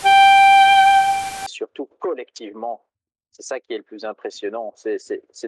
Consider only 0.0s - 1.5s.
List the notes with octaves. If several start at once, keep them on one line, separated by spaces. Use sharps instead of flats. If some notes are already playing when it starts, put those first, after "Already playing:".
G5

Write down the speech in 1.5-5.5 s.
surtout collectivement, c'est ça qui est le plus impressionnant. C'est